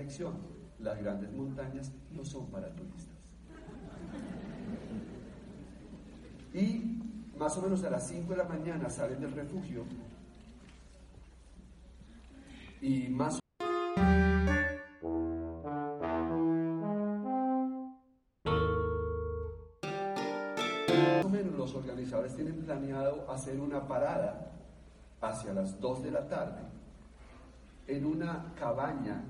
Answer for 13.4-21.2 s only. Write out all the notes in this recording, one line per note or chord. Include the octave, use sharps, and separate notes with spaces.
F4 G#4
D#2 F#3 G3 G4
D4 C#5
E2
D3
E2
E3
G#3
C4
G#1 D#2 A4 A#4 C#6
G3
D4 A#4
A4 E5 D6
D3 F3 E4 A5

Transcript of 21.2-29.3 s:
o menos los organizadores tienen planeado hacer una parada hacia las 2 de la tarde en una cabaña